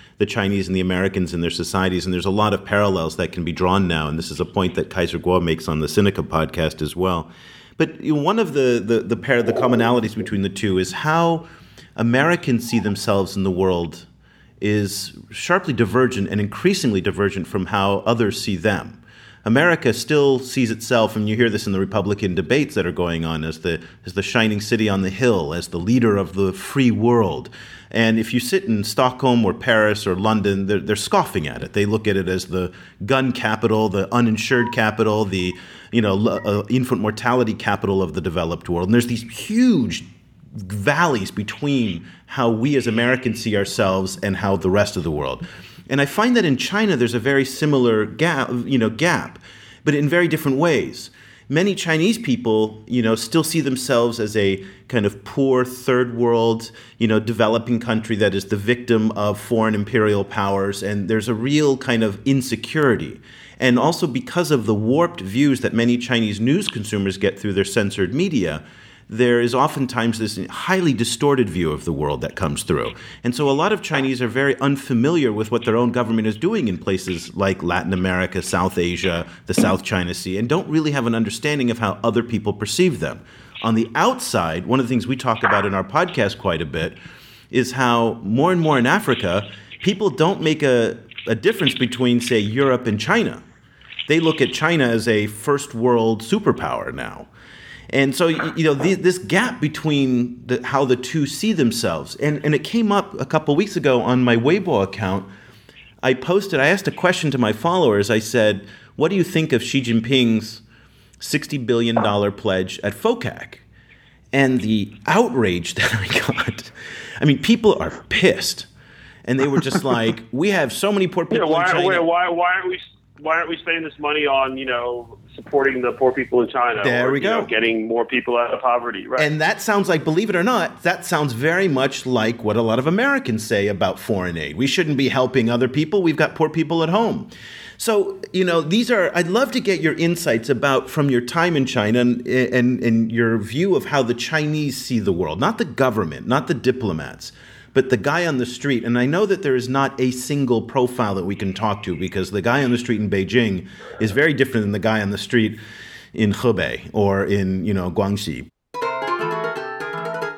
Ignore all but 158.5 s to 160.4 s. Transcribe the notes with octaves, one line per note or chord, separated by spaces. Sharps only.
B4
C3 A#4 C5
G#4
F4 G4
E3 A3 A4
F#4 G#4
A#4
C3 G4 A4
G#4 A#4
E3 A3
A#4
B4
G#4 A#4